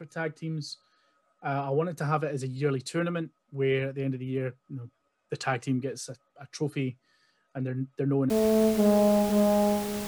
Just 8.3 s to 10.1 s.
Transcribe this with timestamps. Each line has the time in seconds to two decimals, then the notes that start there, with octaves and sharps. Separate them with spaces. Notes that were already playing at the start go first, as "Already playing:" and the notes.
Already playing: A3
8.76 G#3
9.30 G#3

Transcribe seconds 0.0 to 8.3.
for tag teams. Uh, I wanted to have it as a yearly tournament where at the end of the year, you know, the tag team gets a, a trophy, and they're they're known